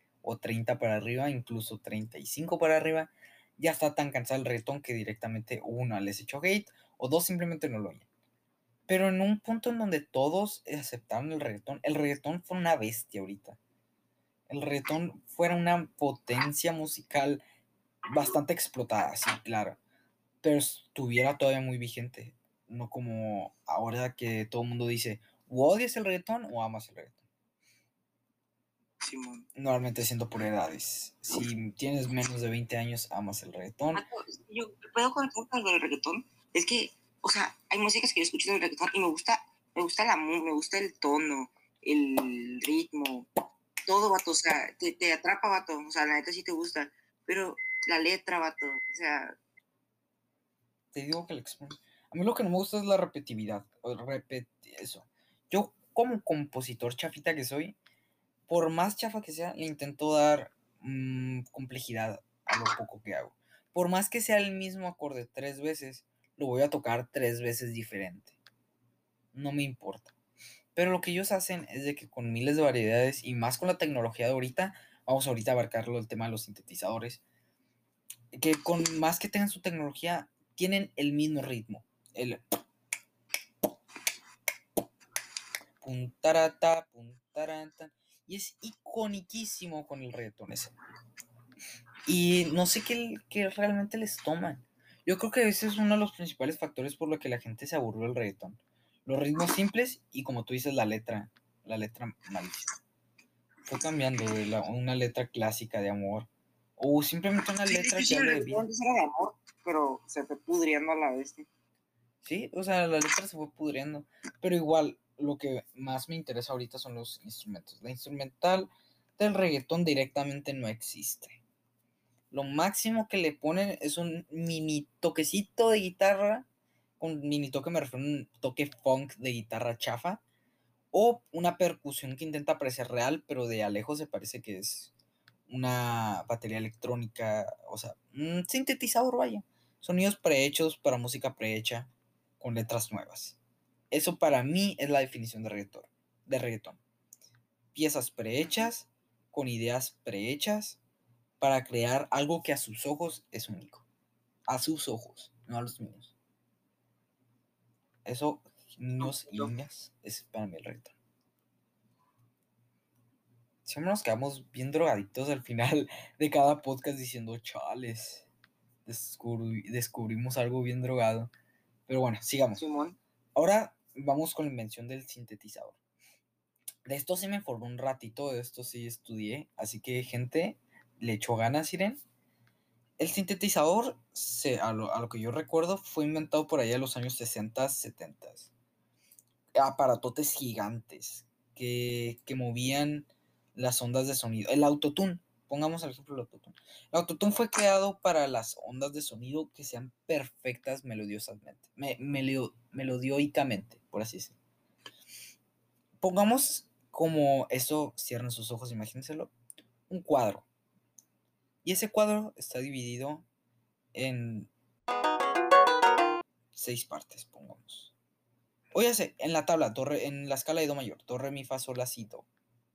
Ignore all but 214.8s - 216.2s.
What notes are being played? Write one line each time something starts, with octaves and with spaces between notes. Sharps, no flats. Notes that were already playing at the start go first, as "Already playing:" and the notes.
G#3 B3
B2 D#4
G#3 B3 C#4
B2 F4
G#3 B3 C#5
D#3 B4
F#3 B3 A#4
D#3 F4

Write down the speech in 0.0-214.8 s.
o 30 para arriba, incluso 35 para arriba, ya está tan cansada del reggaetón que directamente una les echó hate, o dos simplemente no lo oyen. Pero en un punto en donde todos aceptaron el reggaetón, el reggaetón fue una bestia ahorita. El reggaetón fuera una potencia musical bastante explotada, sí, claro. Pero estuviera todavía muy vigente. No como ahora que todo el mundo dice, o odias el reggaetón o amas el reggaetón. Simón. Normalmente siendo por edades. Si tienes menos de 20 años, amas el reggaetón. Vato, es que Yo puedo con el del reggaetón. Es que, o sea, hay músicas que yo escucho del reggaetón y me gusta, me gusta la me gusta el tono, el ritmo, todo, vato. O sea, te, te atrapa, vato. O sea, la neta sí te gusta. Pero la letra, vato. O sea, Te digo que el exp- A mí lo que no me gusta es la repetitividad. o repet- eso. Yo, como compositor chafita que soy, por más chafa que sea, le intento dar mm, complejidad a lo poco que hago. Por más que sea el mismo acorde tres veces, lo voy a tocar tres veces diferente. No me importa. Pero lo que ellos hacen es de que con miles de variedades y más con la tecnología de ahorita, vamos ahorita a abarcarlo el tema de los sintetizadores, que con más que tengan su tecnología, tienen el mismo ritmo. El puntarata, puntarata. Y es iconiquísimo con el reggaetón ese. Y no sé qué, realmente les toman. Yo creo que ese es uno de los principales factores por lo que la gente se aburrió del reggaetón. Los ritmos simples y como tú dices, la letra. La letra malísima. Fue cambiando de una letra clásica de amor. O simplemente una letra sí, que sí, el hable de reggaetón vida. antes era de amor, pero se fue pudriendo a la vez. Sí, o sea, la letra se fue pudriendo. Pero igual, lo que más me interesa ahorita son los instrumentos. La instrumental del reggaetón directamente no existe. Lo máximo que le ponen es un mini toquecito de guitarra. Con mini toque me refiero a un toque funk de guitarra chafa. O una percusión que intenta parecer real, pero de a lejos se parece que es una batería electrónica. O sea, un sintetizador, vaya. Sonidos prehechos para música prehecha con letras nuevas. Eso para mí es la definición de reggaetón. De reggaetón. Piezas prehechas, con ideas prehechas, para crear algo que a sus ojos es único. A sus ojos, no a los míos. Eso, niños y niñas, es para mí el reggaetón. Siempre nos quedamos bien drogadictos al final de cada podcast diciendo, chales, descubri- descubrimos algo bien drogado. Pero bueno, sigamos. Simón. Ahora vamos con la invención del sintetizador. De esto sí me informé un ratito, de esto sí estudié, así que gente, le echó ganas, Irene. El sintetizador, se, a, lo, a lo que yo recuerdo, fue inventado por allá en los años 60, 70. Aparatotes gigantes que, que movían las ondas de sonido. El autotune, pongamos el ejemplo del autotune. El autotune fue creado para las ondas de sonido que sean perfectas melodiosamente, me, melodiosamente, por así decirlo. Pongamos como eso, cierren sus ojos, imagínenselo, un cuadro. Y ese cuadro está dividido en